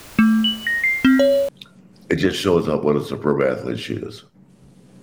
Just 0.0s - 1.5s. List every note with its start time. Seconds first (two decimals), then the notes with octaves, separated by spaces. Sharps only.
0.19 A3
0.44 F#7
0.67 A#6
0.84 C7
1.05 C4
1.19 C#5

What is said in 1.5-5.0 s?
It just shows up what a superb athlete she is.